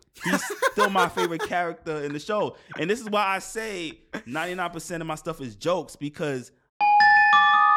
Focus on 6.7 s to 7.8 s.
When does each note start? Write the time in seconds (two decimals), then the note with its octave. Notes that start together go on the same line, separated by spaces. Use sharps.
6.81 G#5
7.00 A6
7.17 D#7
7.33 D6
7.54 D#6